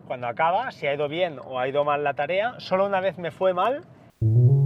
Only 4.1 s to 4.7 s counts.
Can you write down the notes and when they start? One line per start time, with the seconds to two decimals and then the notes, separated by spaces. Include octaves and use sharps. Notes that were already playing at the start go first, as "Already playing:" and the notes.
4.22 A2
4.35 B2
4.48 C#3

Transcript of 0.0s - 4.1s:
Cuando acaba, si ha ido bien o ha ido mal la tarea, solo una vez me fue mal